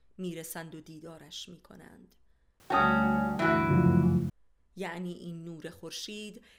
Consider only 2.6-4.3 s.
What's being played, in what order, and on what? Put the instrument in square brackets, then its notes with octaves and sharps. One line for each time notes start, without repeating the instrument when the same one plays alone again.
[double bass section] D2 G3 [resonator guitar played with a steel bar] C#4 F#4 [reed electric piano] G5 A5 D#6
[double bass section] D2 G2 [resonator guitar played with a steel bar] E3 F#4
[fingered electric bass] C#2 F#2 F3 [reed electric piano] C#3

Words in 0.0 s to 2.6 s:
می‌رسند و دیدارش می‌کنند.